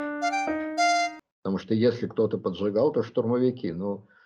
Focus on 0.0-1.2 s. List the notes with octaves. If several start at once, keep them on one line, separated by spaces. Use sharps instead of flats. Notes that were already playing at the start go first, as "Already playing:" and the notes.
Already playing: D4
F5
G5
D#4
F5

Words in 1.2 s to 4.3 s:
Потому что если кто-то поджигал, то штурмовики. Но